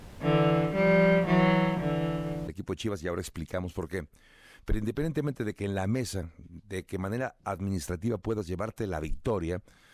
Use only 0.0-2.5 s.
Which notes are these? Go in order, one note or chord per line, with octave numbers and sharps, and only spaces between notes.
D3 E3
F3 G3
E3 F#3
D3 E3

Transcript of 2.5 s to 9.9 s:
equipo de Chivas y ahora explicamos por qué. Pero independientemente de que en la mesa, de qué manera administrativa puedas llevarte la victoria,